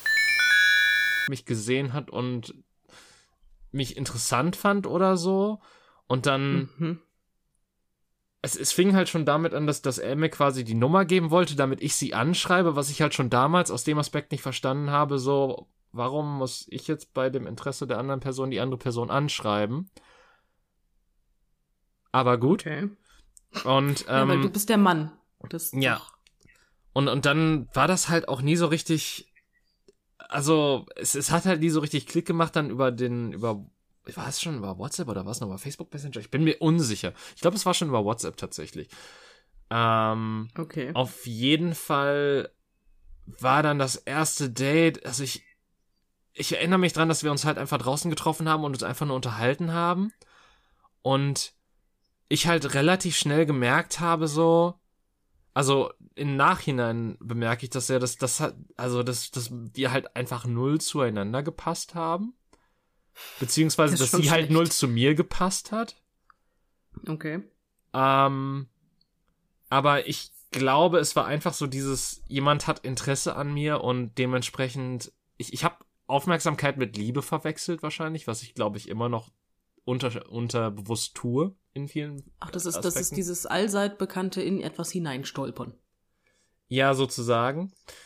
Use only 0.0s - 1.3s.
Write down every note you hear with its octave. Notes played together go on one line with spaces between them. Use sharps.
A6
C#7
D7
F#6
G#6